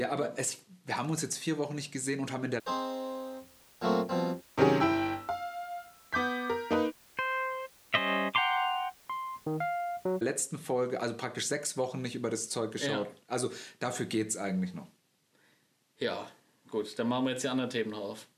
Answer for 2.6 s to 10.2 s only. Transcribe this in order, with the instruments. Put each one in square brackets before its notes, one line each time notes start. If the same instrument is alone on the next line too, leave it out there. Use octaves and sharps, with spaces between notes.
[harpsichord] C4 D#4 G#4 C5
A#2 F#3 A3 A#3 C4 F#4
B2 F3 G3 C4
[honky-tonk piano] C3 D#3 F#3 C#4 G#4
G1 E4 G5 E6
F5
B3 D6 G6 B6
A#4
A#3 D#4 B4
[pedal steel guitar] C5
G3 C#4 C5 D#5 E5
F#5 G5 A#5 C6 D6
[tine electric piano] C6
D#3
F5
F#3